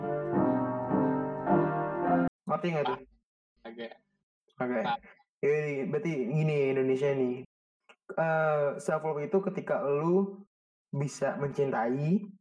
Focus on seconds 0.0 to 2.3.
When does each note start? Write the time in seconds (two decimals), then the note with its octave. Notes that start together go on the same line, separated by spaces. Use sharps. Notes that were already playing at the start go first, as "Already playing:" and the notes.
Already playing: D3 G3 D4 F4
0.33 B2 G3 C4 D#4
0.89 D3 G3 C4 D#4
1.46 D#3 G3 D4 F4
2.03 F3 C4 F4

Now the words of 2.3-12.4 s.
Ngerti gak tuh? Agak. Oke Pak. jadi berarti gini Indonesia nih. Eh self love itu ketika lu bisa mencintai